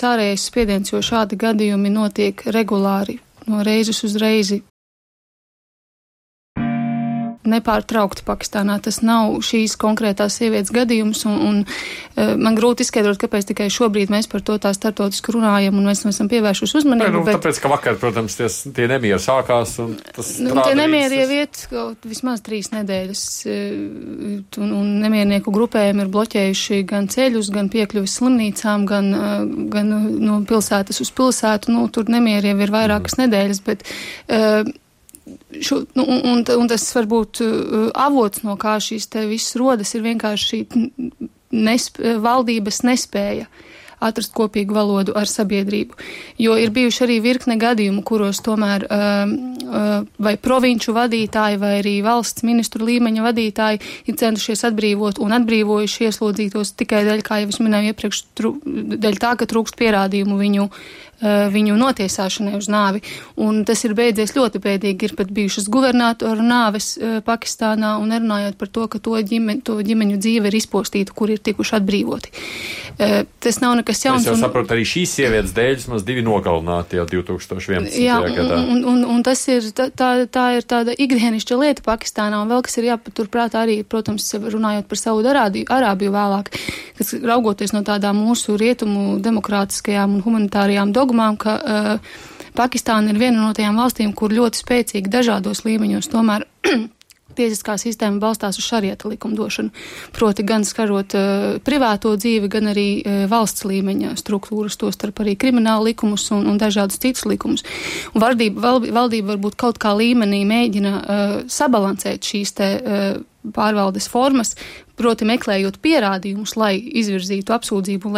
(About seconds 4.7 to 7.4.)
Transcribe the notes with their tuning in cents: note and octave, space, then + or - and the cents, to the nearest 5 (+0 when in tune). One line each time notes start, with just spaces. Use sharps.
D3 -15 G3 +0 A#3 +0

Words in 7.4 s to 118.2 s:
nepārtraukti Pakistānā. Tas nav šīs konkrētās sievietes gadījums, un, un uh, man grūti izskaidrot, kāpēc tikai šobrīd mēs par to tā startautiski runājam, un mēs esam pievēršuši uzmanību. Nu, bet, tāpēc, ka vakar, protams, ties, tie nemieri sākās, un tas nu, tie nemieri jau iet kaut vismaz trīs nedēļas, uh, un, un nemiernieku grupējumi ir bloķējuši gan ceļus, gan piekļuvis slimnīcām, gan, uh, gan no pilsētas uz pilsētu. Nu, tur nemieri jau ir vairākas mm. nedēļas, bet uh, Šo, nu, un, un tas varbūt uh, avots, no kā šīs te viss rodas, ir vienkārši nesp valdības nespēja atrast kopīgu valodu ar sabiedrību. Jo ir bijuši arī virkne gadījumu, kuros tomēr um, uh, vai provinču vadītāji vai arī valsts ministru līmeņa vadītāji ir centušies atbrīvot un atbrīvojuši ieslodzītos tikai dēļ, kā jau es minēju iepriekš, dēļ tā, ka trūkst pierādījumu viņu Eh, viņu notiesāšanai uz nāvi. Un tas ir beidzies ļoti bēdīgi. Ir pat bijušas guvernatoru nāves eh, Pakistānā un nerunājot par to, ka to, ģime, to ģimeņu dzīve ir izpostīta, kur ir tikuši atbrīvoti. Eh, tas nav nekas jauns. Es jau un, saprotu, arī šīs sievietes dēļ vismaz divi nogalināti jau 2011. Jā, gadā. Un, un, un tas ir, tā, tā, ir tāda ikdienišķa lieta Pakistānā, un vēl kas ir jāpaturprāt arī, protams, runājot par Saudu Arābiju, Arābiju vēlāk, kas raugoties no tādām mūsu rietumu demokrātiskajām un humanitārajām dogmām, dogmām, ka uh, Pakistāna ir viena no tajām valstīm, kur ļoti spēcīgi dažādos līmeņos tomēr tiesiskā sistēma balstās uz šarieta likumdošanu, proti gan skarot uh, privāto dzīvi, gan arī uh, valsts līmeņa struktūras, to starp arī kriminālu likumus un, un dažādus citus likumus. Un valdība, val, valdība varbūt kaut kā līmenī mēģina uh, sabalansēt šīs te uh, pārvaldes formas, proti meklējot pierādījumus, lai izvirzītu apsūdzību un